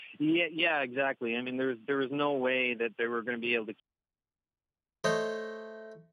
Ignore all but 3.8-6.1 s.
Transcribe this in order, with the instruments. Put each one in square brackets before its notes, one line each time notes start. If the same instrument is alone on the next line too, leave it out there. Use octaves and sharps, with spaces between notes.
[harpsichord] A3 C5 C#5 D#5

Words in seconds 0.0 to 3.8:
Yeah, yeah, exactly. I mean, there's there was no way that they were going to be able to